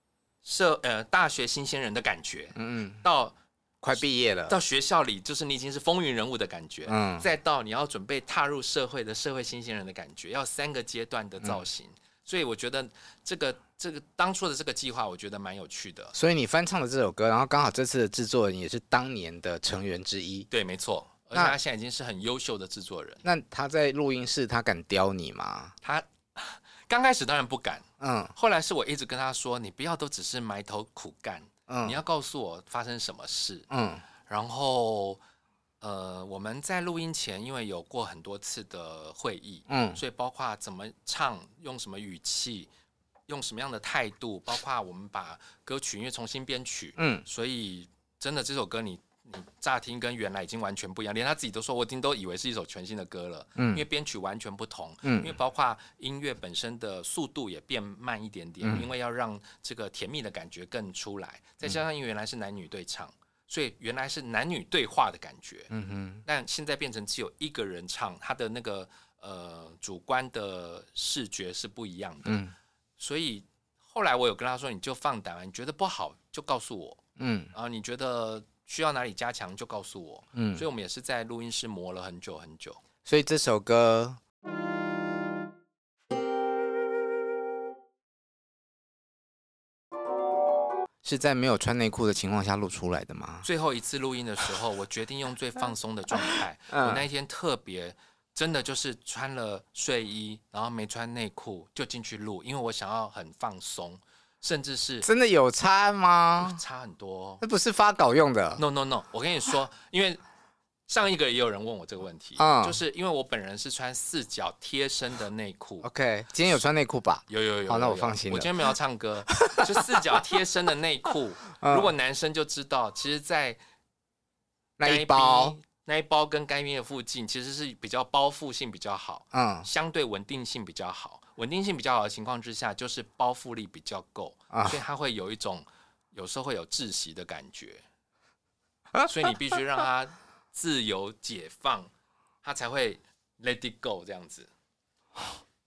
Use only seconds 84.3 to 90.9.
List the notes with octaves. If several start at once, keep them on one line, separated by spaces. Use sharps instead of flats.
E3 G3 D#4 F4
C4 G4 A#4
F4 D5 A5 B5
A#3 C4 F#4
F5
G3 G4
G#5 C#6
F#4 G4 B4 F#5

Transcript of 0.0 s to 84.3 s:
社呃大学新鲜人的感觉，嗯，到快毕业了，到学校里就是你已经是风云人物的感觉，嗯，再到你要准备踏入社会的社会新鲜人的感觉，要三个阶段的造型，嗯、所以我觉得这个这个当初的这个计划，我觉得蛮有趣的。所以你翻唱的这首歌，然后刚好这次的制作人也是当年的成员之一，对，没错，而且他现在已经是很优秀的制作人。那他在录音室，他敢刁你吗？他。刚开始当然不敢，嗯，后来是我一直跟他说，你不要都只是埋头苦干，嗯，你要告诉我发生什么事，嗯，然后，呃，我们在录音前，因为有过很多次的会议，嗯，所以包括怎么唱，用什么语气，用什么样的态度，包括我们把歌曲因为重新编曲，嗯，所以真的这首歌你。你乍听跟原来已经完全不一样，连他自己都说，我听都以为是一首全新的歌了。嗯，因为编曲完全不同，嗯，因为包括音乐本身的速度也变慢一点点，嗯，因为要让这个甜蜜的感觉更出来。再加上因为原来是男女对唱，所以原来是男女对话的感觉。嗯哼，但现在变成只有一个人唱，他的那个呃主观的视觉是不一样的。嗯，所以后来我有跟他说，你就放胆，你觉得不好就告诉我。嗯，然后你觉得。需要哪里加强就告诉我，嗯，所以我们也是在录音室磨了很久很久。所以这首歌